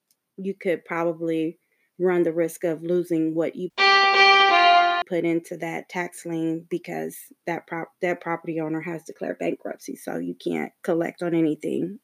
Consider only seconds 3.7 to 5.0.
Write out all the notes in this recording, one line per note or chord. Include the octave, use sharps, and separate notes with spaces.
G4
G4
F4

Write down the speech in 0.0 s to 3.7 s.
you could probably run the risk of losing what you